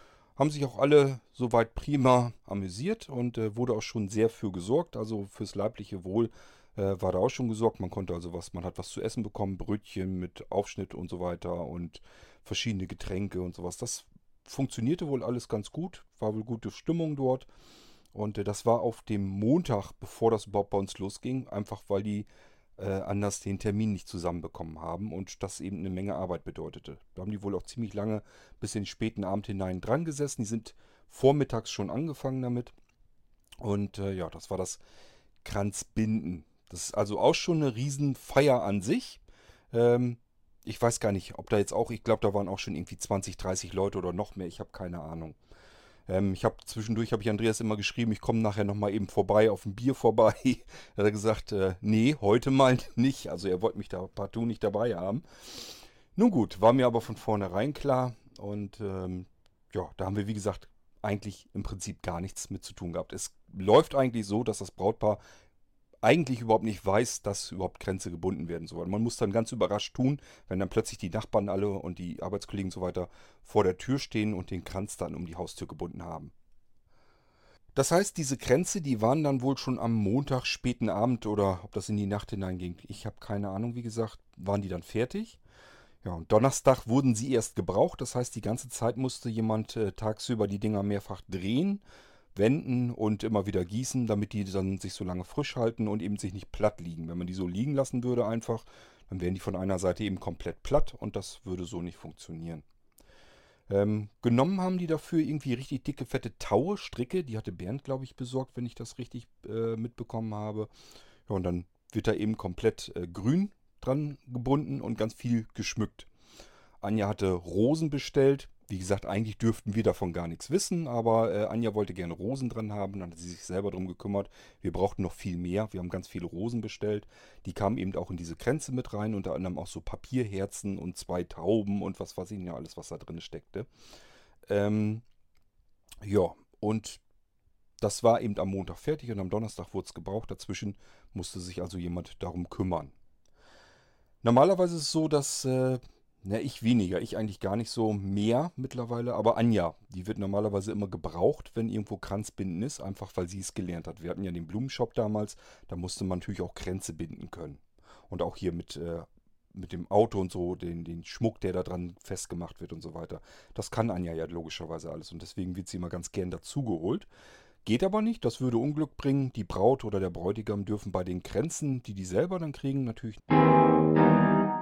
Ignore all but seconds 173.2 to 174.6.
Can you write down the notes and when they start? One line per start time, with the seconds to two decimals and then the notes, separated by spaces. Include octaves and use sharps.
173.31 D#2 D#3 E3 C4 G#4
173.96 E3 G3 B3 D#4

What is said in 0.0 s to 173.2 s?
Haben sich auch alle soweit prima amüsiert und äh, wurde auch schon sehr für gesorgt. Also fürs leibliche Wohl äh, war da auch schon gesorgt. Man konnte also was, man hat was zu essen bekommen, Brötchen mit Aufschnitt und so weiter und verschiedene Getränke und sowas. Das funktionierte wohl alles ganz gut, war wohl gute Stimmung dort. Und äh, das war auf dem Montag, bevor das überhaupt bei uns losging, einfach weil die äh, anders den Termin nicht zusammenbekommen haben und das eben eine Menge Arbeit bedeutete. Da haben die wohl auch ziemlich lange bis in den späten Abend hinein dran gesessen. Die sind vormittags schon angefangen damit. Und äh, ja, das war das Kranzbinden. Das ist also auch schon eine Riesenfeier an sich. Ähm, ich weiß gar nicht, ob da jetzt auch, ich glaube, da waren auch schon irgendwie 20, 30 Leute oder noch mehr. Ich habe keine Ahnung. Ähm, ich habe zwischendurch, habe ich Andreas immer geschrieben, ich komme nachher nochmal eben vorbei, auf ein Bier vorbei. da hat er gesagt, äh, nee, heute mal nicht. Also er wollte mich da partout nicht dabei haben. Nun gut, war mir aber von vornherein klar. Und ähm, ja, da haben wir, wie gesagt, eigentlich im Prinzip gar nichts mit zu tun gehabt. Es läuft eigentlich so, dass das Brautpaar eigentlich überhaupt nicht weiß, dass überhaupt Grenze gebunden werden soll. Man muss dann ganz überrascht tun, wenn dann plötzlich die Nachbarn alle und die Arbeitskollegen und so weiter vor der Tür stehen und den Kranz dann um die Haustür gebunden haben. Das heißt, diese Grenze, die waren dann wohl schon am Montag, späten Abend oder ob das in die Nacht hineinging, ich habe keine Ahnung, wie gesagt, waren die dann fertig. Ja, und Donnerstag wurden sie erst gebraucht, das heißt, die ganze Zeit musste jemand äh, tagsüber die Dinger mehrfach drehen wenden und immer wieder gießen, damit die dann sich so lange frisch halten und eben sich nicht platt liegen. Wenn man die so liegen lassen würde einfach, dann wären die von einer Seite eben komplett platt und das würde so nicht funktionieren. Ähm, genommen haben die dafür irgendwie richtig dicke, fette Taue, Stricke. Die hatte Bernd, glaube ich, besorgt, wenn ich das richtig äh, mitbekommen habe. Ja, und dann wird da eben komplett äh, grün dran gebunden und ganz viel geschmückt. Anja hatte Rosen bestellt wie gesagt, eigentlich dürften wir davon gar nichts wissen, aber äh, Anja wollte gerne Rosen dran haben, dann hat sie sich selber darum gekümmert. Wir brauchten noch viel mehr. Wir haben ganz viele Rosen bestellt. Die kamen eben auch in diese Kränze mit rein, unter anderem auch so Papierherzen und zwei Tauben und was weiß ich ja alles, was da drin steckte. Ähm, ja, und das war eben am Montag fertig und am Donnerstag wurde es gebraucht. Dazwischen musste sich also jemand darum kümmern. Normalerweise ist es so, dass äh, na, ich weniger. Ich eigentlich gar nicht so mehr mittlerweile. Aber Anja, die wird normalerweise immer gebraucht, wenn irgendwo Kranzbinden ist. Einfach weil sie es gelernt hat. Wir hatten ja den Blumenshop damals. Da musste man natürlich auch Kränze binden können. Und auch hier mit, äh, mit dem Auto und so, den, den Schmuck, der da dran festgemacht wird und so weiter. Das kann Anja ja logischerweise alles. Und deswegen wird sie immer ganz gern dazugeholt. Geht aber nicht, das würde Unglück bringen. Die Braut oder der Bräutigam dürfen bei den Kränzen, die die selber dann kriegen, natürlich